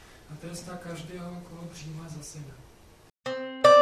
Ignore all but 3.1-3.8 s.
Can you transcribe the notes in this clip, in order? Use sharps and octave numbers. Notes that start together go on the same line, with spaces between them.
C4
C4 D5